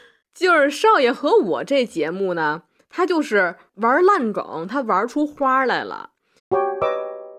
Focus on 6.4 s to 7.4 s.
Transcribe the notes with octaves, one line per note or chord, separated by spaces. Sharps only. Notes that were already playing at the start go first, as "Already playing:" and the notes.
F#4 G4 C#5 G5
B4 C#5 D#5 D6 E6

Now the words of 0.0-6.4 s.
就是少爷和我这节目呢，他就是玩烂梗，他玩出花来了。